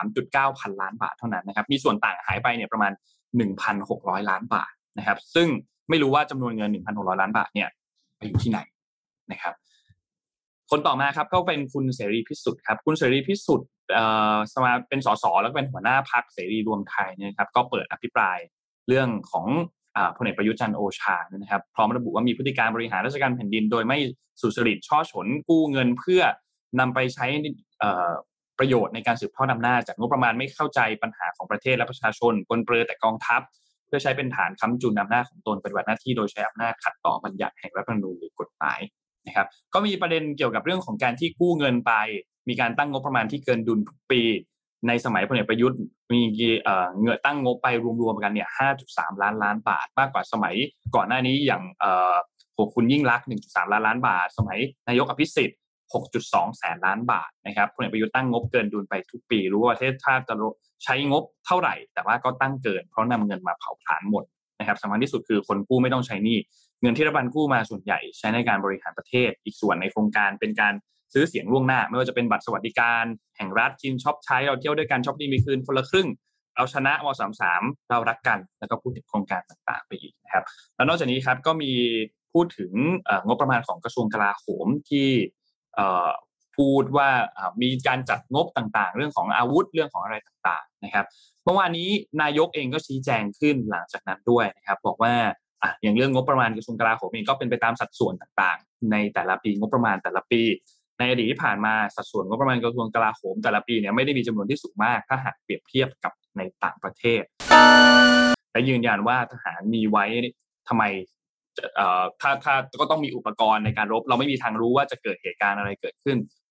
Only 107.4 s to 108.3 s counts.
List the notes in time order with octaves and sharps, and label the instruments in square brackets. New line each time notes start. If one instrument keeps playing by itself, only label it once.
[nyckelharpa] B3 D5 [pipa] D#4 A4 [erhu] F#6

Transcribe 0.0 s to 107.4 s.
3.9 พันล้านบาทเท่านั้นนะครับมีส่วนต่างหายไปเนี่ยประมาณ 1,600 ล้านบาทนะครับ ซึ่ง ไม่รู้ว่าจำนวนเงิน 1,600 ล้านบาทเนี่ย ไปอยู่ที่ไหนนะครับคนต่อมาครับก็เป็นคุณเสรีพิสุทธิ์ครับคุณเสรีพิสุทธิ์สมาเป็นสสแล้วก็เป็นหัวหน้าพักเสรีรวมไทยเนี่ยครับก็เปิดอภิปรายเรื่องของพลเอกประยุจันโอชานะครับพร้อมระบุว่ามีพฤติการบริหารราชการแผ่นดิน โดยไม่สุจริตช่อฉนกู้เงินเพื่อนำไปใช้ประโยชน์ในการสืบทอดอำนาจจากงบประมาณไม่เข้าใจปัญหาของประเทศและประชาชนปนเปื้อแต่กองทัพเพื่อใช้เป็นฐานค้ำจุนอำนาจของตนปฏิบัติหน้าที่โดยใช้อำนาจขัดต่อบัญญัติแห่งรัฐธรรมนูญหรือกฎหมายนะครับก็มีประเด็นเกี่ยวกับเรื่องของการที่กู้เงินไปมีการตั้งงบประมาณที่เกินดุลทุกปีในสมัยพลเอกประยุทธ์มีเงินตั้งงบไปรวมๆกันเนี่ย 5.3 ล้านล้านบาท มากกว่าสมัย ก่อนหน้านี้อย่าง คุณยิ่งรัก 1.3 ล้านล้านบาท สมัย นายกอภิสิทธิ์ 6.2 แสนล้านบาทนะครับพลเอกประยุทธ์ตั้งงบเกินดุลไปทุกปี รู้ว่าประเทศชาติจะ ใช้งบเท่าไหร่ แต่ว่าก็ตั้งเกิน เพราะนำเงินมาเผาผลาญหมดนะครับสำคัญที่สุดคือคนกู้ไม่ต้องใช้หนี้เงินที่รัฐบาลกู้มาส่วนใหญ่ใช้ในการบริหารประเทศ อีกส่วนในโครงการเป็นการซื้อเสียงล่วงหน้า ไม่ว่าจะเป็นบัตรสวัสดิการแห่งรัฐกินช็อปใช้เราเที่ยวด้วยกันช็อปดีมีคืนคนละครึ่งเราชนะมสามสามเรารักกัน แล้วก็พูดถึงโครงการต่างๆ ไปอีกนะครับ แล้วนอกจากนี้ครับก็มีพูดถึงงบประมาณของกระทรวงกลาโหมที่พูดว่ามีการจัดงบต่างๆ เรื่องของอาวุธเรื่องของอะไรต่างๆนะครับเมื่อวานนี้นายกเองก็ชี้แจงขึ้นหลังจากนั้นด้วยนะครับ บอกว่าอะอย่างเรื่องงบประมาณกระทรวงกลาโหมเองก็เป็นไปตามสัดส่วนต่างๆ ในแต่ละปีงบประมาณแต่ละปีในอดีตที่ผ่านมาสัดส่วนงบประมาณกระทรวงกลาโหมแต่ละปีเนี่ยไม่ได้มีจำนวนที่สูงมาก ถ้าหากเปรียบเทียบกับในต่างประเทศ